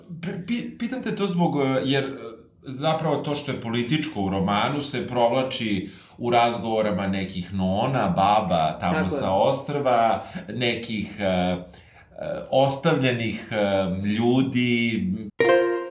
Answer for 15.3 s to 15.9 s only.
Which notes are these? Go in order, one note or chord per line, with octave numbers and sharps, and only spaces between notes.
F4 A#4 C5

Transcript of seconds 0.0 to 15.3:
pi- pi, pitam te to zbog, e, jer e, zapravo to što je političko u romanu se provlači u razgovorama nekih nona, baba tamo Tako je. sa ostrva, nekih e, ostavljenih e, ljudi,